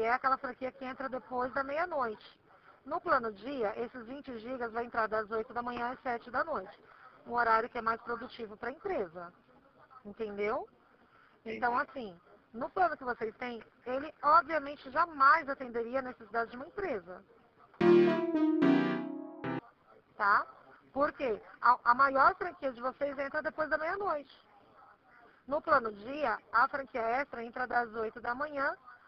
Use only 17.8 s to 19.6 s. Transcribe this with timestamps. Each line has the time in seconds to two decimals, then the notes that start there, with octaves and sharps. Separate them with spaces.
17.81 D#3 G3 A#3 F4
18.07 E4
18.34 D#4
18.62 D#3 F#3 B3 C#4 E4 G4
19.44 C3 E3